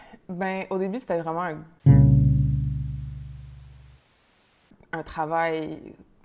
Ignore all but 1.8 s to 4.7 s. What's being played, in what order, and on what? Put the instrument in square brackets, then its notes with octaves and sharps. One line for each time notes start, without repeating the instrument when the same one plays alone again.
[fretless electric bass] C2 A#2 C#3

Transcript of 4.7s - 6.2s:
un travail,